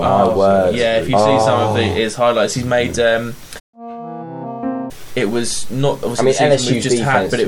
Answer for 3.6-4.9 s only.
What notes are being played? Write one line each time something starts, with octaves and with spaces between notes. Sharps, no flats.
A#3
E3
C3
A#3
C3 C4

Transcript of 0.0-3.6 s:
my Oh, word. Yeah, if you see some of the, Oh. his highlights, he's made. Um,